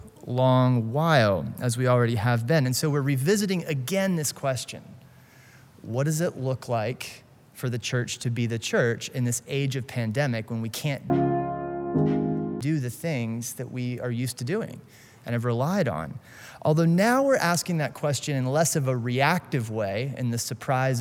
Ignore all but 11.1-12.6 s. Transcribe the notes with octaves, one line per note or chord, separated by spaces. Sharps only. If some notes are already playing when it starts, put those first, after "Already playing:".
Already playing: C#2 C#3 F3 F4
F2 D#3 G#3